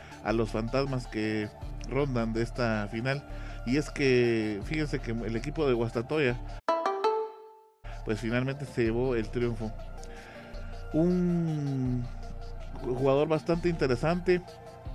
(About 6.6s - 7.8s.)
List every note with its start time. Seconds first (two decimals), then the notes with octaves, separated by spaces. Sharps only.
6.68 E4
6.86 G4
7.04 A4